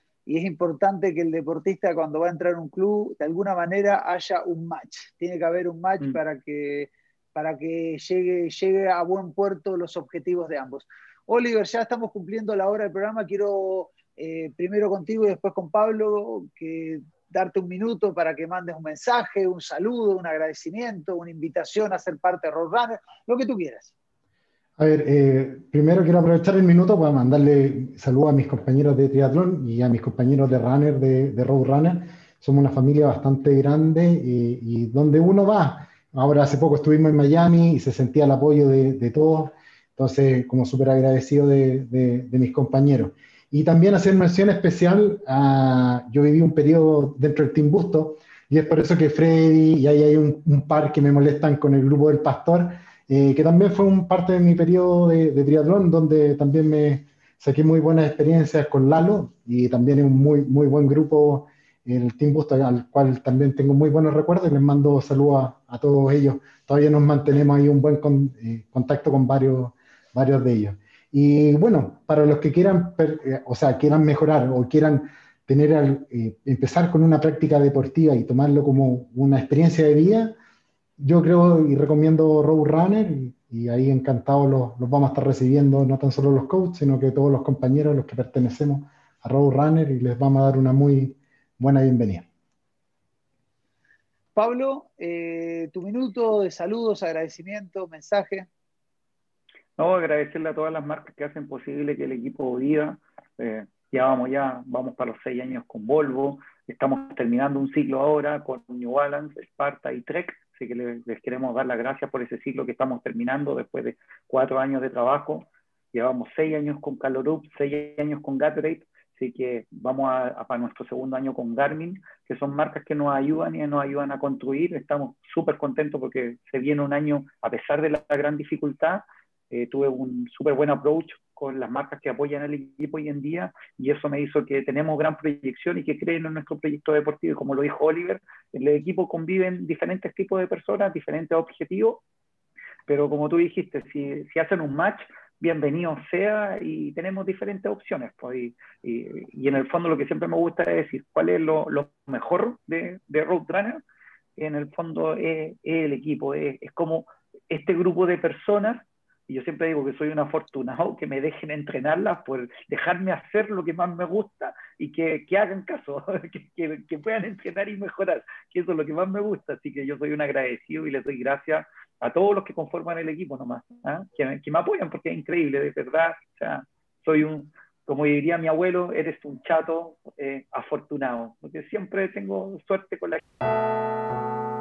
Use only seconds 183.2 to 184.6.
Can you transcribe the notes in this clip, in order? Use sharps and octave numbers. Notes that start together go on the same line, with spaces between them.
B2 A3 E5
B2 A3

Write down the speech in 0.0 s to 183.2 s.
y es importante que el deportista cuando va a entrar a un club, de alguna manera haya un match. Tiene que haber un match mm. para que, para que llegue, llegue a buen puerto los objetivos de ambos. Oliver, ya estamos cumpliendo la hora del programa. Quiero eh, primero contigo y después con Pablo que darte un minuto para que mandes un mensaje, un saludo, un agradecimiento, una invitación a ser parte de Roadrunner, lo que tú quieras. A ver, eh, primero quiero aprovechar el minuto para mandarle saludos a mis compañeros de triatlón y a mis compañeros de runner, de, de road runner. Somos una familia bastante grande y, donde uno va. Ahora hace poco estuvimos en Miami y se sentía el apoyo de, todos. Entonces, como súper agradecido de, mis compañeros. Y también hacer mención especial a, yo viví un periodo dentro del Team Busto y es por eso que Freddy y ahí hay un, par que me molestan con el grupo del Pastor eh, que también fue un parte de mi periodo de, triatlón, donde también me saqué muy buenas experiencias con Lalo y también es un muy, muy buen grupo, el Team Boost, al cual también tengo muy buenos recuerdos y les mando saludos todos ellos. Todavía nos mantenemos ahí un buen eh, contacto con varios, varios de ellos. Y bueno, para los que quieran, eh, o sea, quieran mejorar o quieran tener empezar con una práctica deportiva y tomarlo como una experiencia de vida, yo creo y recomiendo Roadrunner y, y ahí encantados los, los, vamos a estar recibiendo no tan solo los coaches, sino que todos los compañeros los que pertenecemos a Roadrunner y les vamos a dar una muy buena bienvenida. Pablo, eh, tu minuto de saludos, agradecimiento, mensaje. No, agradecerle a todas las marcas que hacen posible que el equipo viva. Eh, ya vamos, ya vamos para los seis años con Volvo. Estamos terminando un ciclo ahora con New Balance, Sparta y Trek Así que les, queremos dar las gracias por ese ciclo que estamos terminando después de cuatro años de trabajo. Llevamos seis años con Calorup, seis años con Gatorade, así que vamos a, para nuestro segundo año con Garmin, que son marcas que nos ayudan y nos ayudan a construir. Estamos súper contentos porque se viene un año, a pesar de la gran dificultad, eh, tuve un súper buen approach con las marcas que apoyan al equipo hoy en día y eso me hizo que tenemos gran proyección y que creen en nuestro proyecto deportivo. Y como lo dijo Oliver, en el equipo conviven diferentes tipos de personas, diferentes objetivos, pero como tú dijiste, si hacen un match, bienvenido sea y tenemos diferentes opciones. Pues, y, y, en el fondo lo que siempre me gusta es decir cuál es lo, lo mejor de, de Roadrunner. En el fondo es, el equipo, es, es como este grupo de personas y yo siempre digo que soy un afortunado, que me dejen entrenarlas por dejarme hacer lo que más me gusta y que, que hagan caso, que, que, puedan entrenar y mejorar, que eso es lo que más me gusta. Así que yo soy un agradecido y les doy gracias a todos los que conforman el equipo nomás, ¿ah? que, que, me apoyan porque es increíble, de verdad. O sea, soy un, como diría mi abuelo, eres un chato eh, afortunado, porque siempre tengo suerte con la